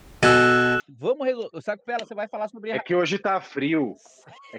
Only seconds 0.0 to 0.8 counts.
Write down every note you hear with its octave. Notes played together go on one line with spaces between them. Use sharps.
B2 A4 G#5 E6 F#6 E7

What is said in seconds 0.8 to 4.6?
vamos resolver. Sacupela, você vai falar sobre. É que hoje está frio. É